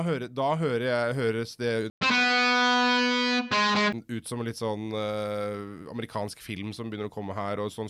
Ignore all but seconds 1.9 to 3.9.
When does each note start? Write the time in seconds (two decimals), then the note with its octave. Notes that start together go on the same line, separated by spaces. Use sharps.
2.02 C4
2.11 B3
3.52 G#3
3.76 G#3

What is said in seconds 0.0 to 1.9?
hører, da hører jeg, høres det